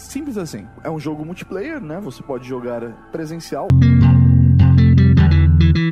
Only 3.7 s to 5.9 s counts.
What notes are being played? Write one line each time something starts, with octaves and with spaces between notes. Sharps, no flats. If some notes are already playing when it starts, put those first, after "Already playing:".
Already playing: F2 C3
A#3
F2 C3
F2 C3
A3
G3
E2 D3 G3
E3
E3
E3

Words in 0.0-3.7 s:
simples assim. É um jogo multiplayer, né? Você pode jogar presencial